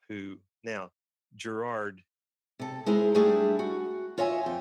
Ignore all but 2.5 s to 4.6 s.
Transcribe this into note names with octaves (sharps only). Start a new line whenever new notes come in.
C3 A4
G#3 E4 G#4 C5 A#5
G3 A3 D4 E4 G#4
F#4
F4 C#5 D#5 E5 G#5
F2 G5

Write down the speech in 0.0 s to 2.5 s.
who now Gerard